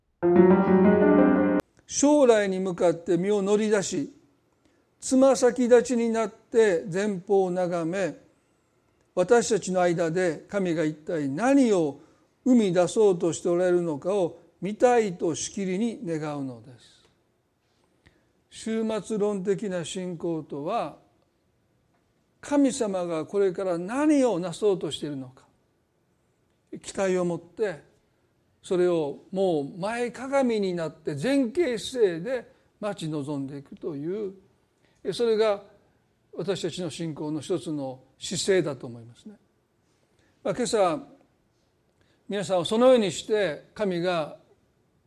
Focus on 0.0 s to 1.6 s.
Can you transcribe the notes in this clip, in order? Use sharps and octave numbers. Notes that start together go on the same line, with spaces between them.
F3
F#3
G3
F#3
G#3
D4
C4
C4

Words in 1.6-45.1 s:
将来に向かって身を乗り出しつま先立ちになって前方を眺め私たちの間で神が一体何を生み出そうとしておられるのかを見たいとしきりに願うのです。終末論的な信仰とは神様がこれから何をなそうとしているのか期待を持ってそれをもう前かがみになって前傾姿勢で待ち望んでいくというそれが私たちの信仰の一つの姿勢だと思いますね。まあ、今朝皆さんはそのようにして神が